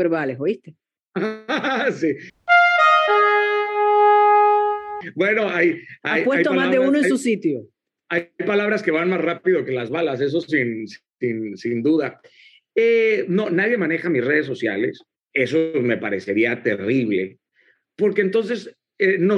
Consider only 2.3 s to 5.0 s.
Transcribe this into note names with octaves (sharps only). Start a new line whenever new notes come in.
F5
D#5
G#4
G#4